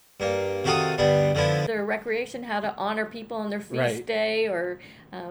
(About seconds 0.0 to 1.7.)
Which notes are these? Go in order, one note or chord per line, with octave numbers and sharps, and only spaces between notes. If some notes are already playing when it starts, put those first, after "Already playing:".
G2 A#3
C3 D#3 F#4 A4 F5 D#6
D2 G2 G3 B3 D4
D3 F3 B3 E4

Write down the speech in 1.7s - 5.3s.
their recreation, how to honor people on their feast right. day or uh,